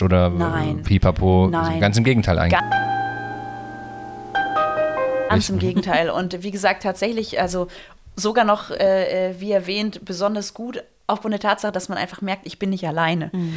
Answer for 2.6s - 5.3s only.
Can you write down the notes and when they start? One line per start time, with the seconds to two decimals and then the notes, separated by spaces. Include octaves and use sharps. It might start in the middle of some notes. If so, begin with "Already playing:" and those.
Already playing: A#2 G#3 G#5 G#6
2.71 G5 G6
4.35 G5 G6
4.56 D#5 D#6
4.77 D#5 D#6
4.97 C5 C6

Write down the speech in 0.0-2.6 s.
oder äh, Nein. Pipapo. Nein. Ganz im Gegenteil eigentlich.